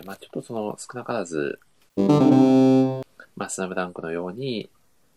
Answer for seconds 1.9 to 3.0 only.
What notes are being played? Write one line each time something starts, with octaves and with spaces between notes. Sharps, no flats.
G2
D3
C3
C3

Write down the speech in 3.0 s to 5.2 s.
まあスラムダンクのように、